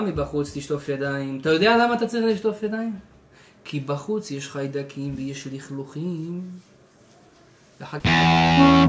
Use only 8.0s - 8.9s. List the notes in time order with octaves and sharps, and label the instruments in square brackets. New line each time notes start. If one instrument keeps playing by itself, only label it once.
[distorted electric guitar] E2
[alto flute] C#4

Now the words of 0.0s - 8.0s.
מבחוץ תשטוף ידיים, אתה יודע למה אתה צריך לשטוף ידיים? כי בחוץ יש חיידקים ויש לכלוכים, ואחר